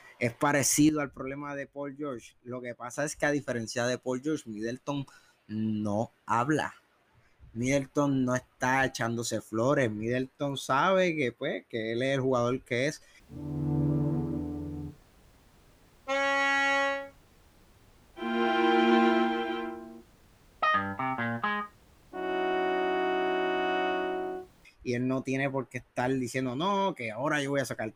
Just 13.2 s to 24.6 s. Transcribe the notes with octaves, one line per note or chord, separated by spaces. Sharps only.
E2 D3
C#4 C#5
A#3 E4 F4 A#4 E5 G5
D#5
G2
C3
A#2
G#3
F#3 C#4 D#4 E4 F#4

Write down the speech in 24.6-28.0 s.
y él no tiene por qué estar diciendo, no, que ahora yo voy a sacar